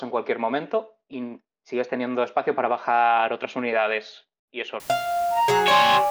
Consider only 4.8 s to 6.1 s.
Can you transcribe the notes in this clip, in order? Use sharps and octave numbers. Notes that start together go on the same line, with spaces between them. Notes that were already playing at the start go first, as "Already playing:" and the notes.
F5
A#5
F#3 F#4 G#4
G4 C#5 D5 G#5 C6